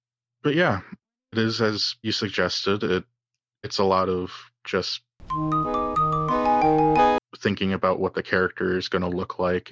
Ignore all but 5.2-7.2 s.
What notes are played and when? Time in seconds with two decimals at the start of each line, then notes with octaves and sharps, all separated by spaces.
5.30 D#3 C6
5.52 D#6
5.63 B3 D#4 G#4 B4
5.74 D6
5.96 D#3 D#6
6.12 D6
6.29 B3 D#4 G#4 B4 C6
6.46 G#5
6.62 D#3 G5
6.78 G#5
6.96 B3 D#4 G#4 B4 G#5